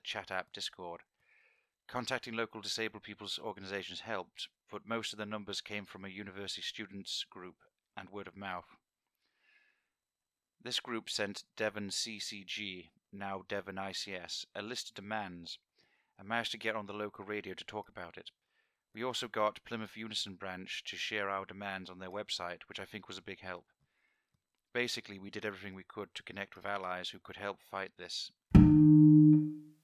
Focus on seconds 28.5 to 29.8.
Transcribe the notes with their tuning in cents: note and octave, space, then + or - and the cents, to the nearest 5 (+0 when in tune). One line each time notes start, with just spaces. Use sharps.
D#3 +0 D#4 -45